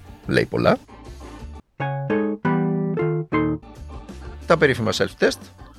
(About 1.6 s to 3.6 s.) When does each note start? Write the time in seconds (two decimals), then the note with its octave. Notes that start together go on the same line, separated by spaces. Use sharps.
1.80 C#3 C#5 F#5 G#5
2.10 G#3 D#4 A4 C#5 D#5
2.45 E3 G3 B3 F#5 B5
2.97 D#3 F4 A4
3.32 D#2 A#2 D#4 A4 C6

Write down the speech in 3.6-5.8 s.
Τα περίφημα self-test.